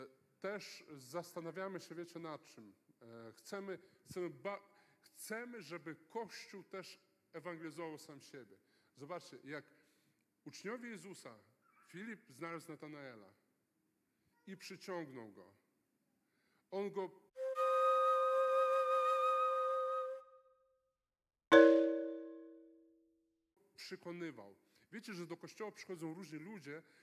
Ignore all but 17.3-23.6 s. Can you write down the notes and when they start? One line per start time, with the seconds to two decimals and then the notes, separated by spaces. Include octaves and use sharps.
17.37 C5
17.56 C5 D#6
21.52 E4 A#4 C#5 D5